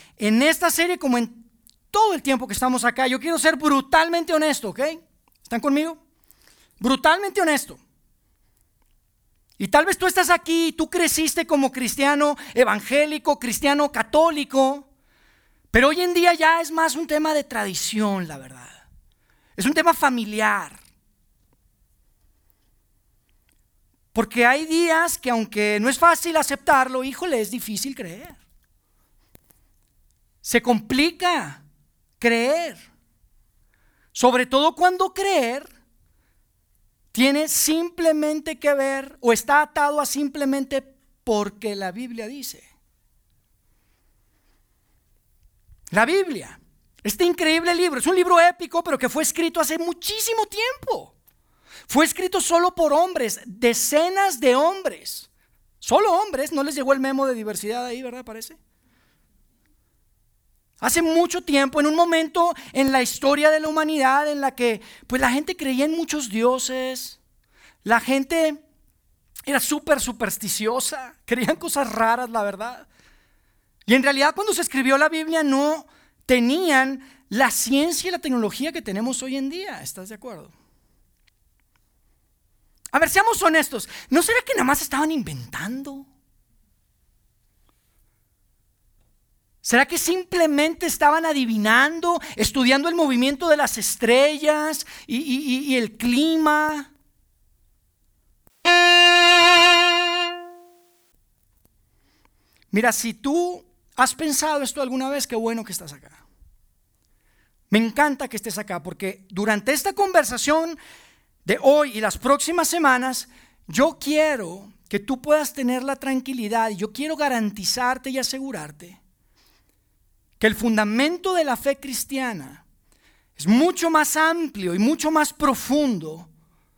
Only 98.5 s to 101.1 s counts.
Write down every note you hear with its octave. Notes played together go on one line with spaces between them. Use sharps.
F4 F6